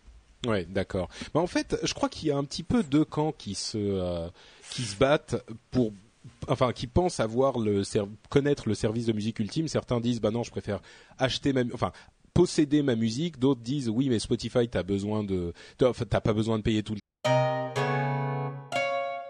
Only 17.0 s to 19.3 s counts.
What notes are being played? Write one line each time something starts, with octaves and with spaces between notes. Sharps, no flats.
C3 A#4 D#5
C#3 A3 B3 C#5
C#5 F5